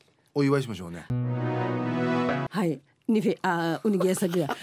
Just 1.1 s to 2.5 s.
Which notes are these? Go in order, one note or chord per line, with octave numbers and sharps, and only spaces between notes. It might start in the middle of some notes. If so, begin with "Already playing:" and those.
Already playing: B2
A#2 F#3 B3 D#4
E3 B3 F#4 B4 E5
C#3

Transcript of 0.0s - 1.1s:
お祝いしましょうね。